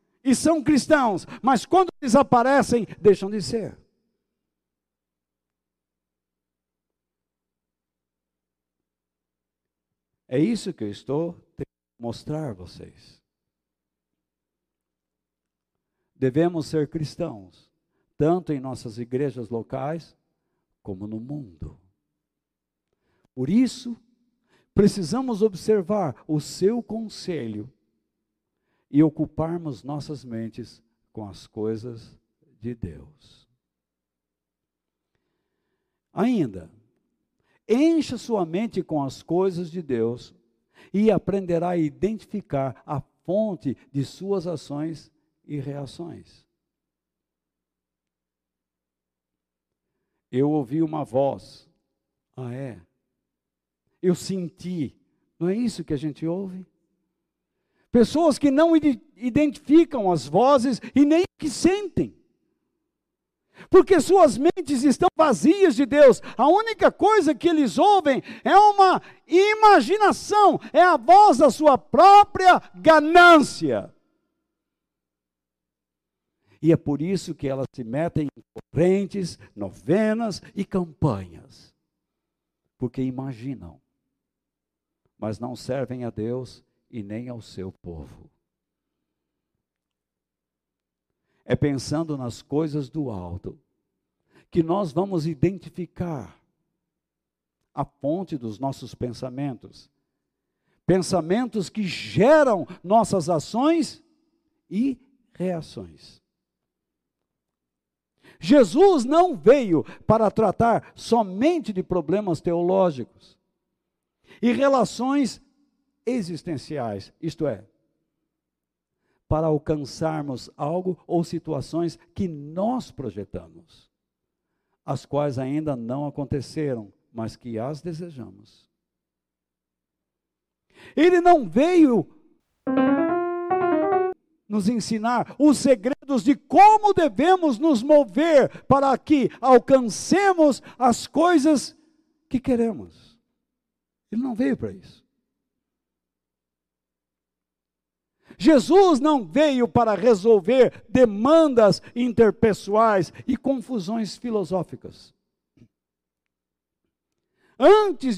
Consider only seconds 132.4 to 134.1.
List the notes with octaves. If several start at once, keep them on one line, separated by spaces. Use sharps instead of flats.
C4
C4
C#4
E4
F4
F#4
F4
D#4
G4
F#4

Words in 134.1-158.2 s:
nos ensinar os segredos de como devemos nos mover para que alcancemos as coisas que queremos. Ele não veio para isso. Jesus não veio para resolver demandas interpessoais e confusões filosóficas. Antes